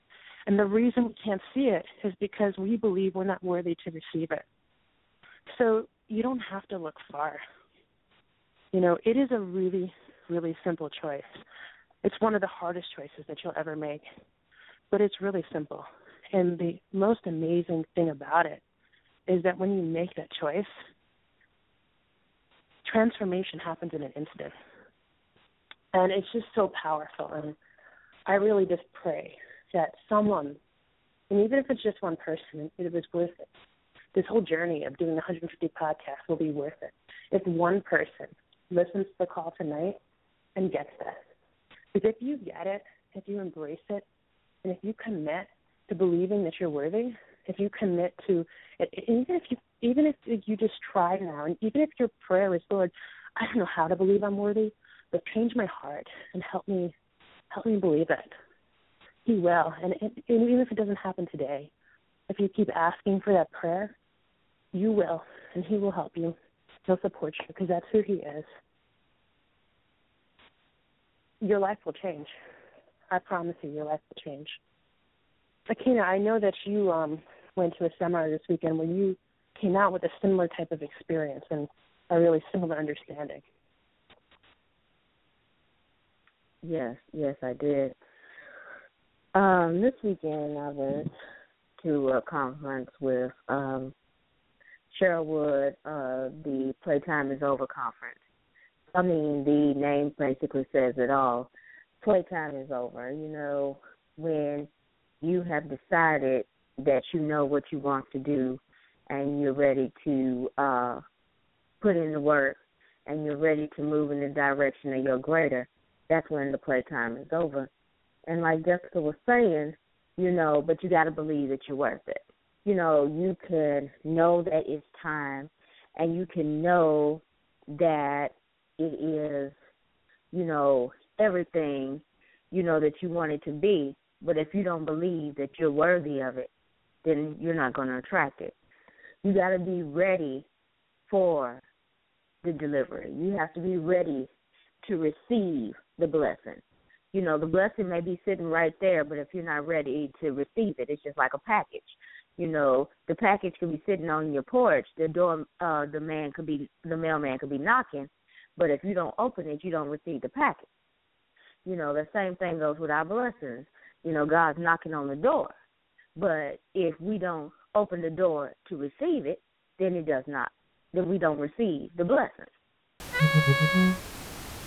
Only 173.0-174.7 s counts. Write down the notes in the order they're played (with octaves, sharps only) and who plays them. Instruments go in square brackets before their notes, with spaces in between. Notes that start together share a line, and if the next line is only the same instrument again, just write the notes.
[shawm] B4
[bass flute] D#3 [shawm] C#5
[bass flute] D#3
C#3
D#3
F#3